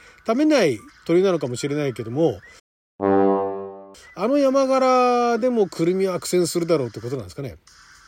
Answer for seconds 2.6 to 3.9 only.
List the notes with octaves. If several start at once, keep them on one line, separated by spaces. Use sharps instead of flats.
G2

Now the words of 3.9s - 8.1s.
あの山柄でもくるみは苦戦するだろうってことなんですかね。